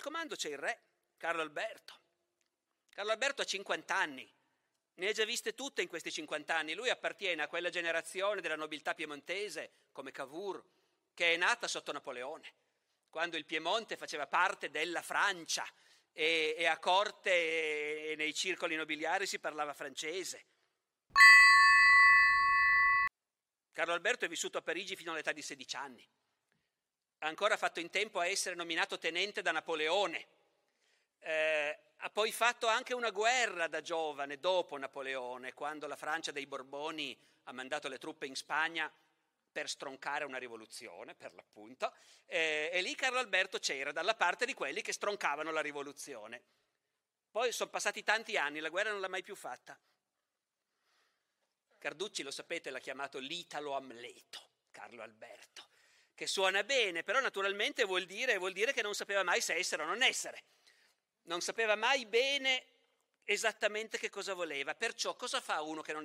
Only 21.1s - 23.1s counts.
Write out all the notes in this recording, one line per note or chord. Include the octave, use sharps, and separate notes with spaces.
C#6 A6 B6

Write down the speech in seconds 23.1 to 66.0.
Carlo Alberto è vissuto a Parigi fino all'età di 16 anni. ha ancora fatto in tempo a essere nominato tenente da Napoleone. Eh, ha poi fatto anche una guerra da giovane, dopo Napoleone, quando la Francia dei Borboni ha mandato le truppe in Spagna per stroncare una rivoluzione, per l'appunto, eh, e lì Carlo Alberto c'era dalla parte di quelli che stroncavano la rivoluzione. Poi sono passati tanti anni, la guerra non l'ha mai più fatta. Carducci, lo sapete, l'ha chiamato l'Italo Amleto, Carlo Alberto, che suona bene, però naturalmente vuol dire, vuol dire che non sapeva mai se essere o non essere non sapeva mai bene esattamente che cosa voleva. Perciò cosa fa uno che non